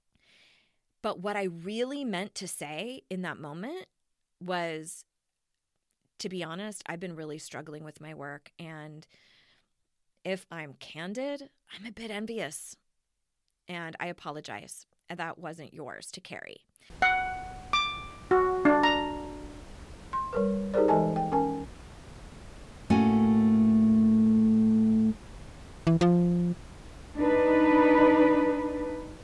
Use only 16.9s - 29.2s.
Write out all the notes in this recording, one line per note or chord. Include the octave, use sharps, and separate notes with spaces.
F#5
D6
F#4
D4
A#5
C6
G3 A#4 B4
D#4 G4 G#4 A#4 C5 D5
E3 G#3 A4 D#5 G#5 A5
G5
C#4 A#4 G#5 A5
A2 A3 A#3 C#4 F#4 G#5
E3
F3
D4 D#4 B4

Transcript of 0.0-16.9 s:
But what I really meant to say in that moment was, to be honest, I've been really struggling with my work. And if I'm candid, I'm a bit envious. And I apologize that wasn't yours to carry.